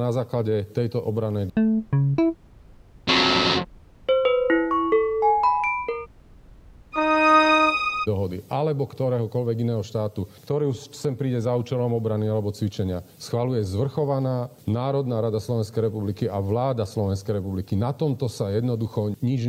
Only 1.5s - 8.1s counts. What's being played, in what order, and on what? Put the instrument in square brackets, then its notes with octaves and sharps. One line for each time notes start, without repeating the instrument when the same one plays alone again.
[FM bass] A3
C#3
E4
[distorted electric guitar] F2 F#3
[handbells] C5
B4
E4
C#6
A4
G#5
B5
D7
A#4
[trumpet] D#4 [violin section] D#6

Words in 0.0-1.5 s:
na základe tejto obranej